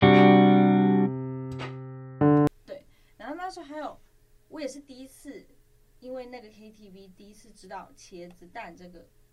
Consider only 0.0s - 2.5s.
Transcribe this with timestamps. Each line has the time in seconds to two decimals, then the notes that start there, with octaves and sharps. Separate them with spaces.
0.02 C3 G3 D4 F#4
2.21 D3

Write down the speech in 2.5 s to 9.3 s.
对，然后那时候还有我也是第一次，因为那个 KTV 第一次知道茄子蛋这个